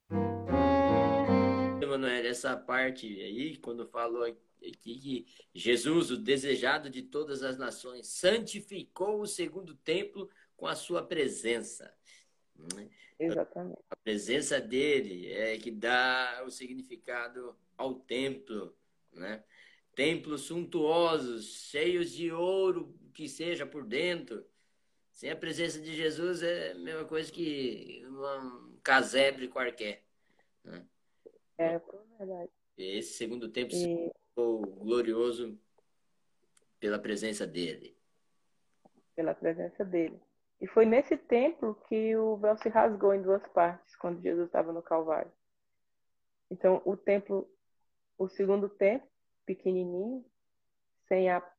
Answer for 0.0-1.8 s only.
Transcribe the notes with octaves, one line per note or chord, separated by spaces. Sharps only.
G2 E3 A#3
E2 C3 F3 C#4
G#2 E3 A#3
G2 G3 A#3 C4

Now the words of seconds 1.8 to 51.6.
Emanuel, essa parte aí, quando falou que Jesus, o desejado de todas as nações, santificou o segundo templo com a sua presença. Exatamente. A presença dele é que dá o significado ao templo, né? Templos suntuosos, cheios de ouro que seja por dentro. Sem a presença de Jesus é a mesma coisa que um casebre qualquer. Né? É, por verdade. Esse segundo templo e glorioso pela presença dele. Pela presença dele. E foi nesse templo que o véu se rasgou em duas partes, quando Jesus estava no Calvário. Então, o templo, o segundo templo, pequenininho, sem a